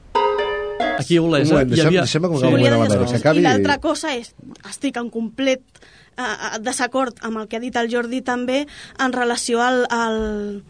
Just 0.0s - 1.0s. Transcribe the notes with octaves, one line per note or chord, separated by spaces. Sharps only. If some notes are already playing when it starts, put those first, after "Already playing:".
G#4 C5 A#5 B5
G#4 D5
D#4 C#5 E5 F5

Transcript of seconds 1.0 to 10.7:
Aquí a Olesa Un moment, deixem- havia... deixem que Sí, volia dir dues coses. I l'altra cosa és, estic en complet eh, desacord amb el que ha dit el Jordi també en relació al, al,